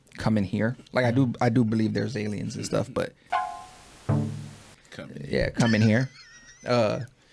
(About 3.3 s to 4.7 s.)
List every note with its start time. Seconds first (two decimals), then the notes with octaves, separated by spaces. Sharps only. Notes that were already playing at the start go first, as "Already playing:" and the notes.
3.32 F5 F#5 G#5 C6
4.09 G#2 D3 A3